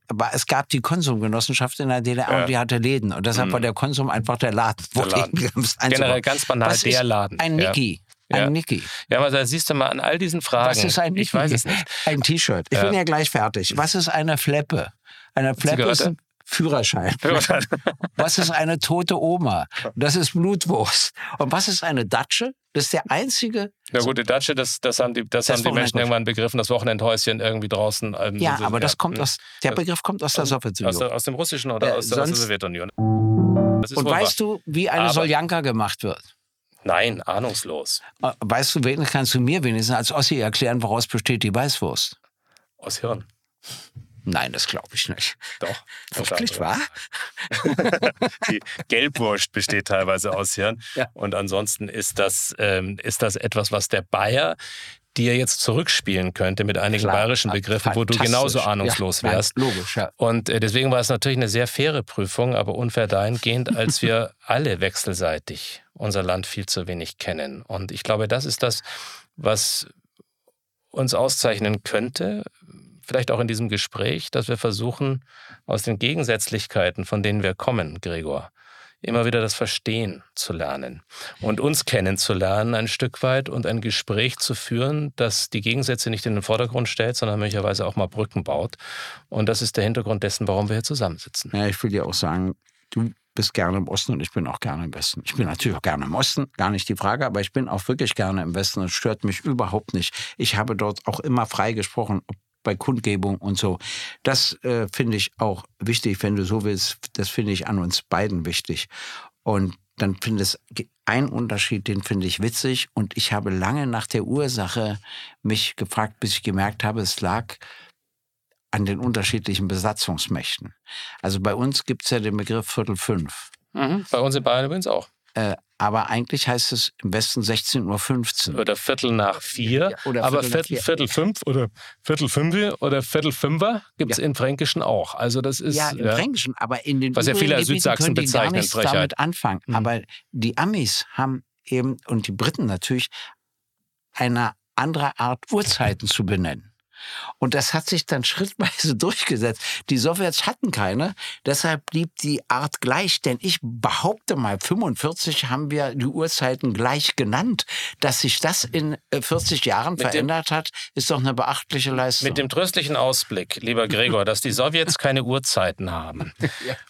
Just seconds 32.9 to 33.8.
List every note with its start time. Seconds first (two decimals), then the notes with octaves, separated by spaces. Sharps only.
32.98 A2
33.18 A2
33.37 F#3
33.56 A2 D5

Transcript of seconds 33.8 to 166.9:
Und weißt wahr. du, wie eine aber, Soljanka gemacht wird? Nein, ahnungslos. Äh, weißt du, wenigstens kannst du mir wenigstens als Ossi erklären, woraus besteht die Weißwurst? Aus Hirn. Nein, das glaube ich nicht. Doch. Wirklich wahr? Die Gelbwurst besteht teilweise aus Hirn. Ja. Und ansonsten ist das, ähm, ist das etwas, was der Bayer dir jetzt zurückspielen könnte mit einigen Klar, bayerischen Begriffen, wo du genauso ahnungslos ja, wärst. Logisch, ja. Und äh, deswegen war es natürlich eine sehr faire Prüfung, aber unfair dahingehend, als wir alle wechselseitig unser Land viel zu wenig kennen. Und ich glaube, das ist das, was uns auszeichnen könnte, vielleicht auch in diesem Gespräch, dass wir versuchen, aus den Gegensätzlichkeiten, von denen wir kommen, Gregor, immer wieder das Verstehen zu lernen und uns kennenzulernen ein Stück weit und ein Gespräch zu führen, das die Gegensätze nicht in den Vordergrund stellt, sondern möglicherweise auch mal Brücken baut. Und das ist der Hintergrund dessen, warum wir hier zusammensitzen. Ja, ich will dir auch sagen, du bist gerne im Osten und ich bin auch gerne im Westen. Ich bin natürlich auch gerne im Osten, gar nicht die Frage, aber ich bin auch wirklich gerne im Westen. Es stört mich überhaupt nicht. Ich habe dort auch immer frei gesprochen, ob bei Kundgebung und so. Das äh, finde ich auch wichtig, wenn du so willst. Das finde ich an uns beiden wichtig. Und dann finde ich ein Unterschied, den finde ich witzig. Und ich habe lange nach der Ursache mich gefragt, bis ich gemerkt habe, es lag an den unterschiedlichen Besatzungsmächten. Also bei uns gibt es ja den Begriff Viertel fünf. Mhm, bei uns in Bayern übrigens auch. Äh, aber eigentlich heißt es im Westen 16.15 Uhr. Oder Viertel nach vier. Ja, oder aber Viertel, Viertel fünf oder Viertel fünf oder Viertel fünfer gibt es ja. im Fränkischen auch. Also das ist. Ja, im ja, Fränkischen, aber in den Was ja viele Südsachsen bezeichnen, gar nichts damit anfangen. Mhm. Aber die Amis haben eben, und die Briten natürlich, eine andere Art Uhrzeiten zu benennen. Und das hat sich dann schrittweise durchgesetzt. Die Sowjets hatten keine, deshalb blieb die Art gleich. Denn ich behaupte mal, 45 haben wir die Uhrzeiten gleich genannt. Dass sich das in 40 äh, Jahren mit verändert dem, hat, ist doch eine beachtliche Leistung. Mit dem tröstlichen Ausblick, lieber Gregor, dass die Sowjets keine Uhrzeiten haben ja.